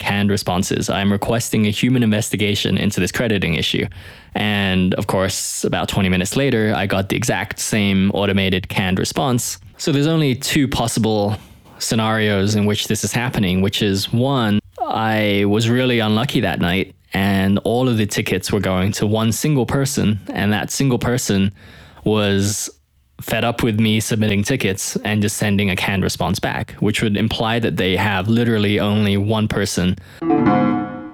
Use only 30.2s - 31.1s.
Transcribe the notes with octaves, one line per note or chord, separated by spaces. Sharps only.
E3
D3
B2
G#2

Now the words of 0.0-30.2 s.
canned responses? I'm requesting a human investigation into this crediting issue. And of course, about 20 minutes later, I got the exact same automated canned response. So there's only two possible scenarios in which this is happening, which is one, I was really unlucky that night and all of the tickets were going to one single person, and that single person was fed up with me submitting tickets and just sending a canned response back, which would imply that they have literally only one person